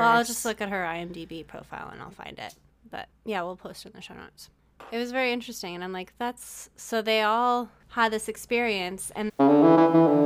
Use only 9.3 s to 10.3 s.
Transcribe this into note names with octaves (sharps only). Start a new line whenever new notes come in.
C#3
D3
E3
E3
E3
D3